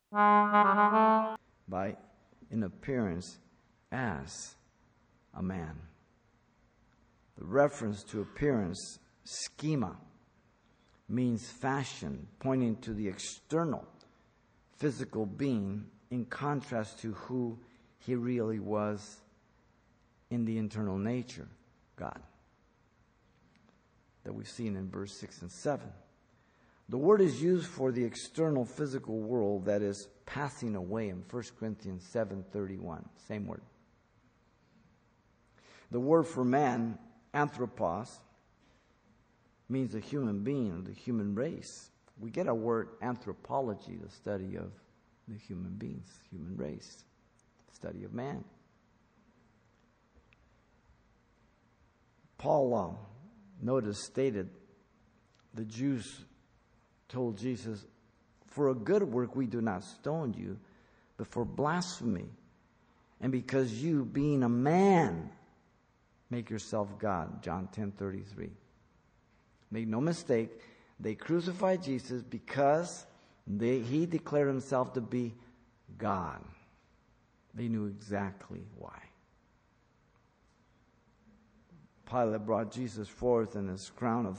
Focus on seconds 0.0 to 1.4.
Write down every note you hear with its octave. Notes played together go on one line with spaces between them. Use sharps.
G#3
G#3
G3
G#3
A3